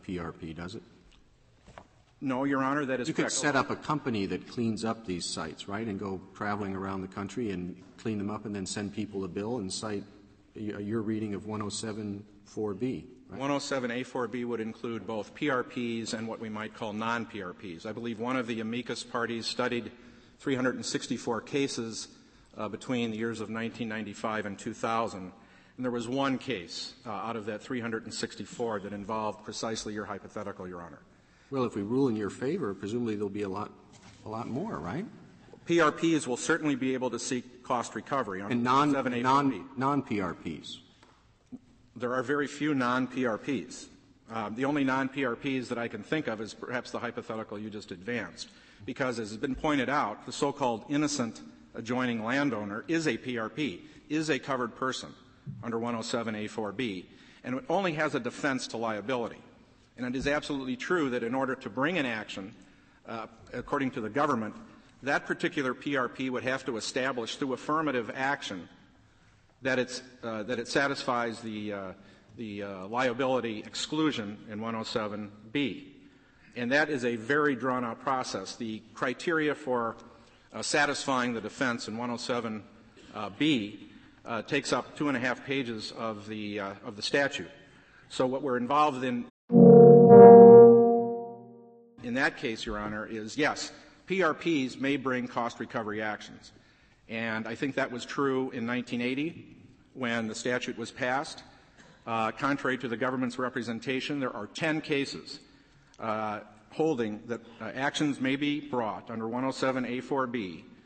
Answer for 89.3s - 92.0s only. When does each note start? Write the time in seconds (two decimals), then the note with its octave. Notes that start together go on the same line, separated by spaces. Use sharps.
89.53 D3 F#3 A3 A#3
90.06 B2 G3 A#3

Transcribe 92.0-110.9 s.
in that case, Your Honor, is yes, PRPs may bring cost recovery actions. And I think that was true in 1980 when the statute was passed. Uh, contrary to the government's representation, there are 10 cases uh, holding that uh, actions may be brought under 107A4B